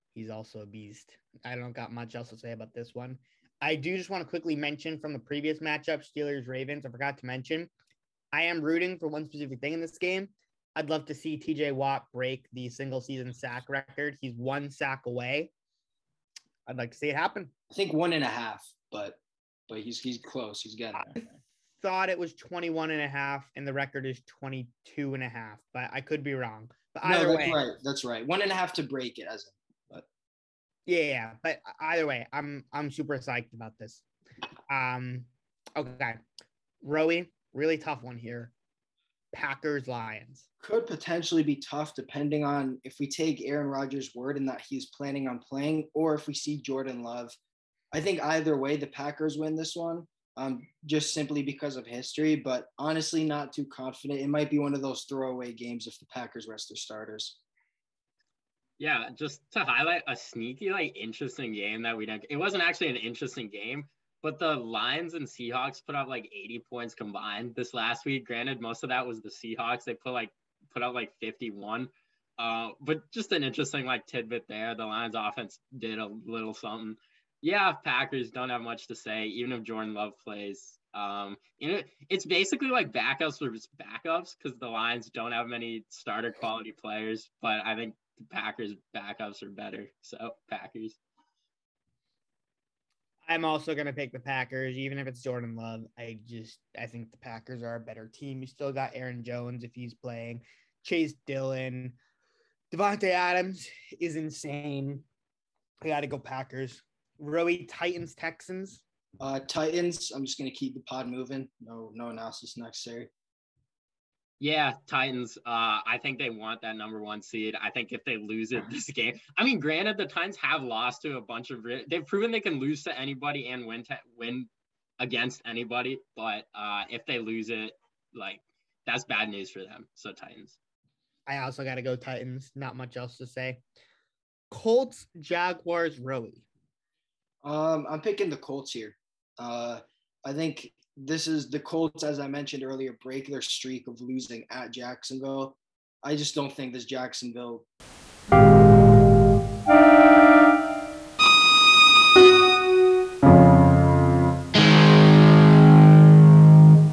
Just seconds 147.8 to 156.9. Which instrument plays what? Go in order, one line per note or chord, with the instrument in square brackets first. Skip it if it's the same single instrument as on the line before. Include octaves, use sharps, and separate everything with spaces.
[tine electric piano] G#1 G4 F5 [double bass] A#2 G#3
[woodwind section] D4 D#4 D5 E5 F5 G5
[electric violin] D#6
[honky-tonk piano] F#4
[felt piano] F2 C#3
[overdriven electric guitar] D#3 G#3